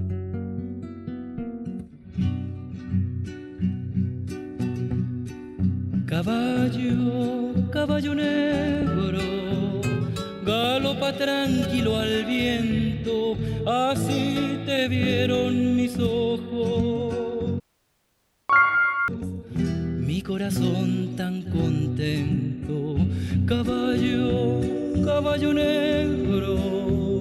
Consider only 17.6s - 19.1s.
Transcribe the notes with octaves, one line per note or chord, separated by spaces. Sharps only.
C#6 F6 C7